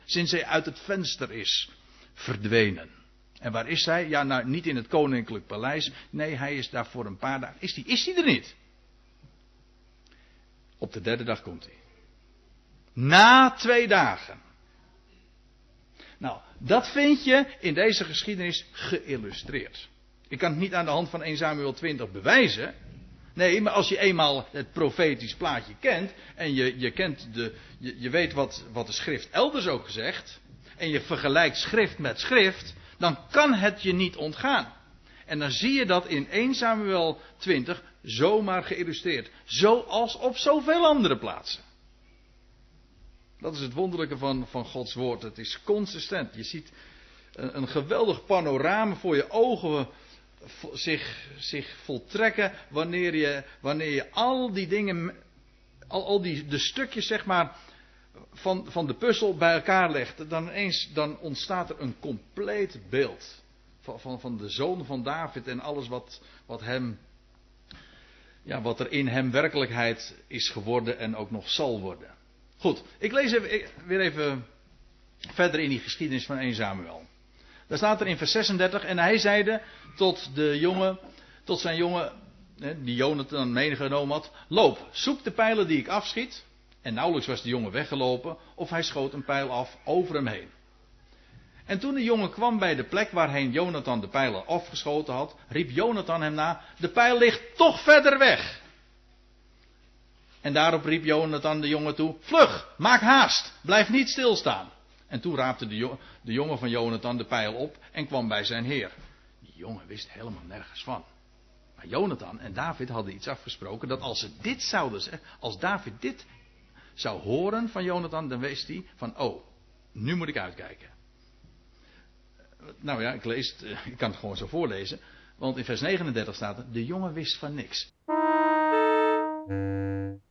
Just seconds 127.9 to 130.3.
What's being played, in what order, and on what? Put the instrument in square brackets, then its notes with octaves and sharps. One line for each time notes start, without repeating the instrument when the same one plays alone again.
[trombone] D#4 [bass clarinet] E4
[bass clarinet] A4
G2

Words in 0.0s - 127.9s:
Sinds hij uit het venster is verdwenen. En waar is hij? Ja, nou niet in het koninklijk paleis. Nee, hij is daar voor een paar dagen. Is hij is die er niet? Op de derde dag komt hij. Na twee dagen. Nou, dat vind je in deze geschiedenis geïllustreerd. Ik kan het niet aan de hand van 1 Samuel 20 bewijzen. Nee, maar als je eenmaal het profetisch plaatje kent. en je, je, kent de, je, je weet wat, wat de schrift elders ook gezegd. en je vergelijkt schrift met schrift. dan kan het je niet ontgaan. En dan zie je dat in 1 Samuel 20 zomaar geïllustreerd. Zoals op zoveel andere plaatsen. Dat is het wonderlijke van, van Gods woord. Het is consistent. Je ziet een, een geweldig panorama voor je ogen zich, zich voltrekken wanneer je, wanneer je al die dingen, al, al die de stukjes zeg maar van, van de puzzel bij elkaar legt, dan eens dan ontstaat er een compleet beeld van, van, van de zoon van David en alles wat, wat hem, ja, wat er in hem werkelijkheid is geworden en ook nog zal worden. Goed, ik lees even, weer even verder in die geschiedenis van 1 Samuel. Daar staat er in vers 36. En hij zeide tot de jongen, tot zijn jongen, die Jonathan meegenomen had. Loop, zoek de pijlen die ik afschiet. En nauwelijks was de jongen weggelopen, of hij schoot een pijl af over hem heen. En toen de jongen kwam bij de plek waarheen Jonathan de pijlen afgeschoten had, riep Jonathan hem na: De pijl ligt toch verder weg. En daarop riep Jonathan de jongen toe: Vlug, maak haast, blijf niet stilstaan. En toen raapte de, jongen van Jonathan de pijl op en kwam bij zijn heer. Die jongen wist helemaal nergens van. Maar Jonathan en David hadden iets afgesproken dat als ze dit zouden zeggen, als David dit zou horen van Jonathan, dan wist hij van, oh, nu moet ik uitkijken. Nou ja, ik lees het, eh, ik kan het gewoon zo voorlezen. Want in vers 39 staat er, de jongen wist van niks.